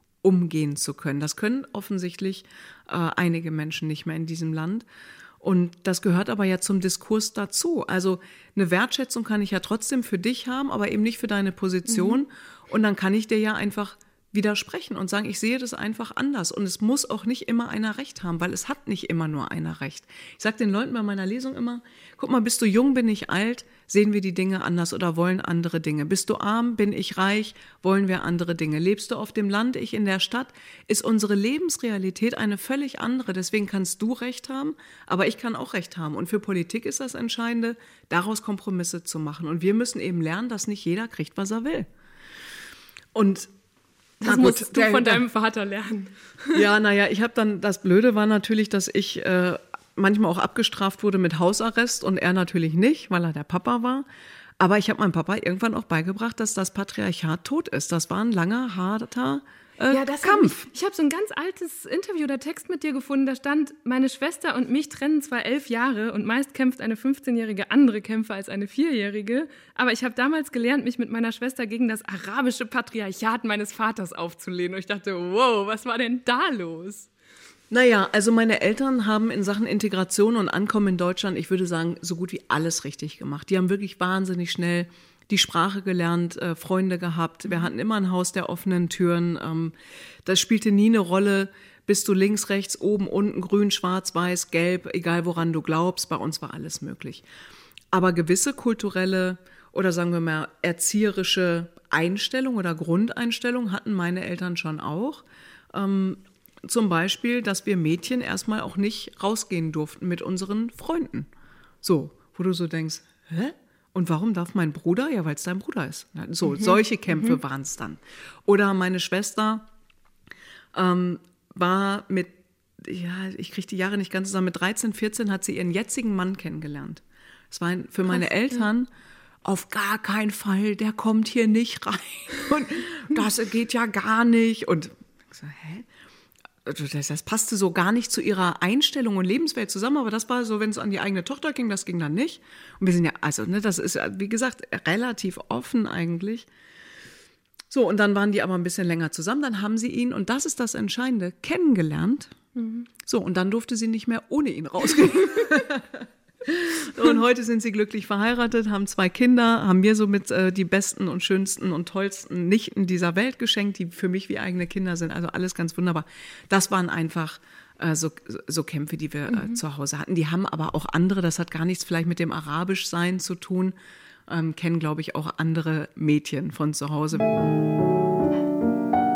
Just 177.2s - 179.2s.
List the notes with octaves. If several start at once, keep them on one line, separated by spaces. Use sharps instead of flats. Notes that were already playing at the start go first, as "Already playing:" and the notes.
Already playing: D#3 A3 E5 G#5
D#3
F#3
D4
A#3
F#5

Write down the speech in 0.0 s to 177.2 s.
umgehen zu können. Das können offensichtlich äh, einige Menschen nicht mehr in diesem Land. Und das gehört aber ja zum Diskurs dazu. Also eine Wertschätzung kann ich ja trotzdem für dich haben, aber eben nicht für deine Position. Mhm. Und dann kann ich dir ja einfach widersprechen und sagen, ich sehe das einfach anders. Und es muss auch nicht immer einer recht haben, weil es hat nicht immer nur einer recht. Ich sage den Leuten bei meiner Lesung immer, guck mal, bist du jung, bin ich alt, sehen wir die Dinge anders oder wollen andere Dinge. Bist du arm, bin ich reich, wollen wir andere Dinge. Lebst du auf dem Land, ich in der Stadt, ist unsere Lebensrealität eine völlig andere. Deswegen kannst du recht haben, aber ich kann auch recht haben. Und für Politik ist das Entscheidende, daraus Kompromisse zu machen. Und wir müssen eben lernen, dass nicht jeder kriegt, was er will. Und das musst gut, du der, von deinem Vater lernen. Ja, naja, ich habe dann, das Blöde war natürlich, dass ich äh, manchmal auch abgestraft wurde mit Hausarrest und er natürlich nicht, weil er der Papa war. Aber ich habe meinem Papa irgendwann auch beigebracht, dass das Patriarchat tot ist. Das war ein langer, harter äh, ja, das Kampf. Hab ich ich habe so ein ganz altes Interview oder Text mit dir gefunden, da stand, meine Schwester und mich trennen zwar elf Jahre und meist kämpft eine 15-jährige andere Kämpfer als eine Vierjährige, aber ich habe damals gelernt, mich mit meiner Schwester gegen das arabische Patriarchat meines Vaters aufzulehnen. Und ich dachte, wow, was war denn da los? Naja, also meine Eltern haben in Sachen Integration und Ankommen in Deutschland, ich würde sagen, so gut wie alles richtig gemacht. Die haben wirklich wahnsinnig schnell die Sprache gelernt, äh, Freunde gehabt. Wir hatten immer ein Haus der offenen Türen. Ähm, das spielte nie eine Rolle. Bist du links, rechts, oben, unten, grün, schwarz, weiß, gelb, egal woran du glaubst. Bei uns war alles möglich. Aber gewisse kulturelle oder sagen wir mal erzieherische Einstellung oder Grundeinstellung hatten meine Eltern schon auch. Ähm, zum Beispiel, dass wir Mädchen erstmal auch nicht rausgehen durften mit unseren Freunden. So, wo du so denkst, hä? Und warum darf mein Bruder? Ja, weil es dein Bruder ist. So, mhm. solche Kämpfe mhm. waren es dann. Oder meine Schwester ähm, war mit, ja, ich kriege die Jahre nicht ganz zusammen, mit 13, 14 hat sie ihren jetzigen Mann kennengelernt. Es war für meine Krass, Eltern ja. auf gar keinen Fall, der kommt hier nicht rein. Und das geht ja gar nicht. Und ich so, hä? Also das, das passte so gar nicht zu ihrer Einstellung und Lebenswelt zusammen, aber das war so, wenn es an die eigene Tochter ging, das ging dann nicht. Und wir sind ja, also, ne, das ist, wie gesagt, relativ offen eigentlich. So, und dann waren die aber ein bisschen länger zusammen, dann haben sie ihn, und das ist das Entscheidende, kennengelernt. Mhm. So, und dann durfte sie nicht mehr ohne ihn rausgehen. Und heute sind sie glücklich verheiratet, haben zwei Kinder, haben mir somit äh, die besten und schönsten und tollsten Nichten dieser Welt geschenkt, die für mich wie eigene Kinder sind. Also alles ganz wunderbar. Das waren einfach äh, so, so Kämpfe, die wir äh, mhm. zu Hause hatten. Die haben aber auch andere, das hat gar nichts vielleicht mit dem Arabischsein zu tun. Ähm, kennen, glaube ich, auch andere Mädchen von zu Hause, mhm.